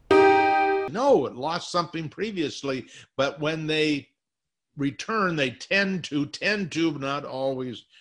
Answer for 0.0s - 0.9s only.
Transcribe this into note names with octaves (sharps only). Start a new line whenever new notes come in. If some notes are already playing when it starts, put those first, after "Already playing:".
D#4 G4 G5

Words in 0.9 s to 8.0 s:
No, it lost something previously, but when they return, they tend to, tend to, not always